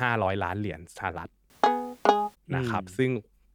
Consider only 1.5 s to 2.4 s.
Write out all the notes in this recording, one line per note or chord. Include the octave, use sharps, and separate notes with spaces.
B3 G#4
G#3 G#4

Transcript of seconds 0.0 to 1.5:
500 ล้านเหรียญสหรัฐ